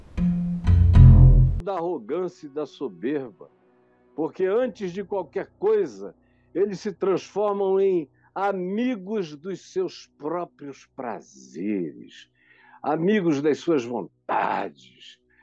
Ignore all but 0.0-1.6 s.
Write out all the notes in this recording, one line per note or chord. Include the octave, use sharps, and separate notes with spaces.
F3
B1 F2
E1 C3